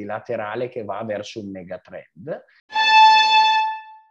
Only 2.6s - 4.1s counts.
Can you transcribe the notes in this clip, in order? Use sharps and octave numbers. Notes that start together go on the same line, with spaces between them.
A5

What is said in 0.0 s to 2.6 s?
laterale che va verso un megatrend